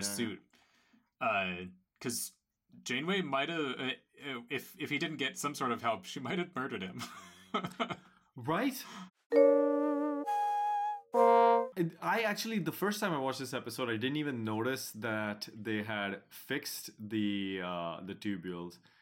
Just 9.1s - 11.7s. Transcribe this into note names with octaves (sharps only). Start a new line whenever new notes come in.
D4 A#4 C#5
G#5
A#3 C5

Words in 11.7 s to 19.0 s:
I actually, the first time I watched this episode, I didn't even notice that they had fixed the uh, the tubules.